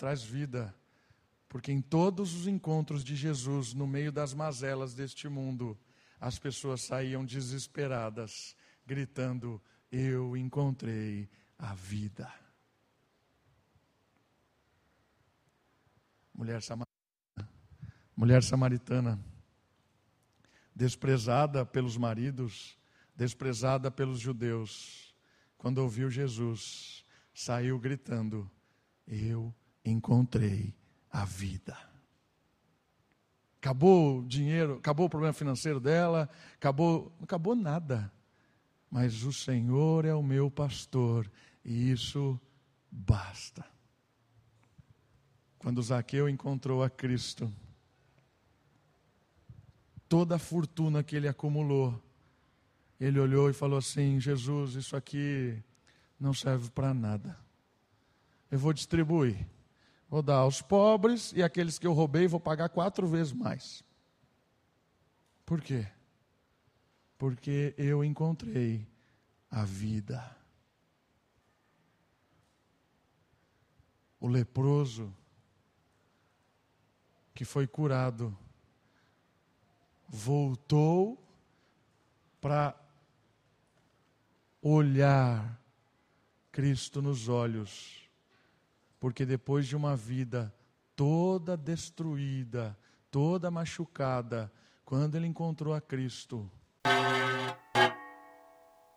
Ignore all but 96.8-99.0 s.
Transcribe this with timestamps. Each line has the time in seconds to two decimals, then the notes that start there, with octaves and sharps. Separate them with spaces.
96.85 B2
97.75 A#2